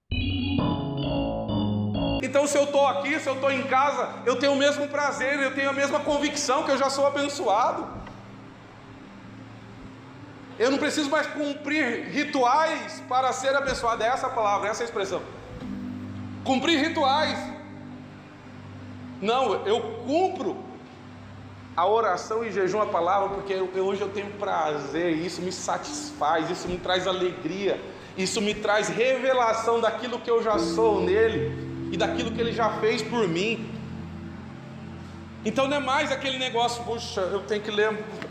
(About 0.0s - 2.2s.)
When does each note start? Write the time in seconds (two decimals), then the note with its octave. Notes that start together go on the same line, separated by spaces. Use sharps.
0.11 F#2 B3
0.21 C#4
0.30 B3
0.39 C#4
0.47 B3
0.58 C#3 E3 B3 D4
0.98 D4
1.03 A1 C#4
1.48 G#2 F#3 D4
1.94 A1 C#4